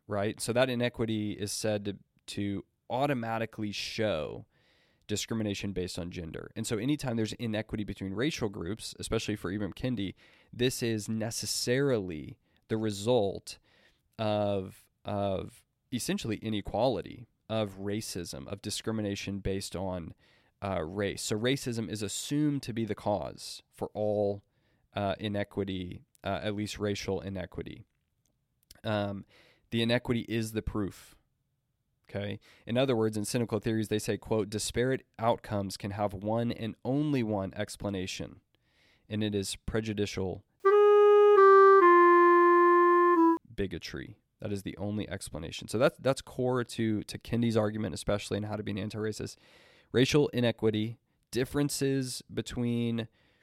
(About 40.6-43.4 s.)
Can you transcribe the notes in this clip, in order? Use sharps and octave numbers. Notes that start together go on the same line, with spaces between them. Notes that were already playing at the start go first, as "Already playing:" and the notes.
G4
G#4
G4
F4
E4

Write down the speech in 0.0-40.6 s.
right? So that inequity is said to to automatically show discrimination based on gender. And so anytime there's inequity between racial groups, especially for Ibram Kendi, this is necessarily the result of of essentially inequality, of racism, of discrimination based on uh, race. So racism is assumed to be the cause for all uh, inequity, uh, at least racial inequity. Um, the inequity is the proof Okay. In other words, in cynical theories, they say, quote, disparate outcomes can have one and only one explanation, and it is prejudicial